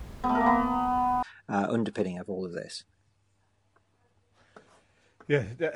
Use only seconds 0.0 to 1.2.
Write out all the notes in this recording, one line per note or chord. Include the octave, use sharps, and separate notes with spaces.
B3
A3
A#4
A#3
B3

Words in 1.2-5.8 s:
uh, underpinning of all of this. Yeah,